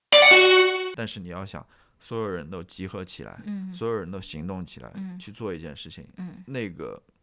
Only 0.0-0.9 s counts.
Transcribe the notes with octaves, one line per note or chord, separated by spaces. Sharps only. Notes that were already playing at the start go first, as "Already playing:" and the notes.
D5
F#5
F#4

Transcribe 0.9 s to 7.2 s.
但是你要想，所有人都集合起来，嗯。所有人都行动起来，嗯。去做一件事情，嗯。那个